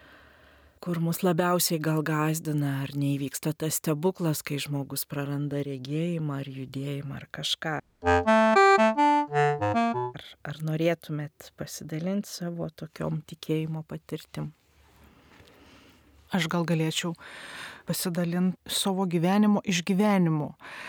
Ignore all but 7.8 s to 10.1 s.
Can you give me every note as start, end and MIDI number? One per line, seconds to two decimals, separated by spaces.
8.05 8.18 41
8.26 8.55 57
8.56 8.75 67
8.78 8.90 57
8.97 9.21 62
9.30 9.54 50
9.61 9.71 44
9.74 9.91 58
9.94 10.07 47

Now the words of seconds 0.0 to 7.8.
kur mus labiausiai gal gazdina, ar neįvyksta tas stebuklas, kai žmogus praranda regėjimą ar judėjimą ar kažką.